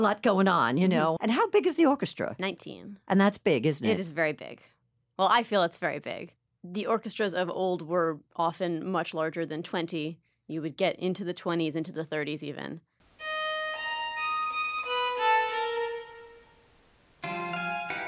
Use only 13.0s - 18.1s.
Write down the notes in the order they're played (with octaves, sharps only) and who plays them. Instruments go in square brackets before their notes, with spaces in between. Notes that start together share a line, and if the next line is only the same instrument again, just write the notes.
[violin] D#5
A#5
D#6
D#6
B4
A4
A#4
[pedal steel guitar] F3 G3 F4
F5 G#5
D#4 E4 G4 B4 F#5